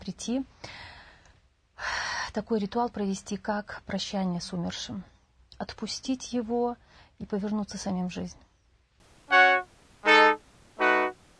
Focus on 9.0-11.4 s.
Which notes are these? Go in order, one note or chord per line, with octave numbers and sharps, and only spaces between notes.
C#4 F#4 C#5 F#5
G#3 D#4 A4
A3 D#4 F#4 B4